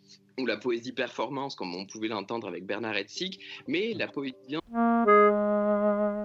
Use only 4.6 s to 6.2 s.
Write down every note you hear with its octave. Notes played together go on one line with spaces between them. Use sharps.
A#3
G#3 G#4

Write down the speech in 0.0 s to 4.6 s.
ou la poésie performance, comme on pouvait l'entendre avec Bernard Hetzig, mais la poésie,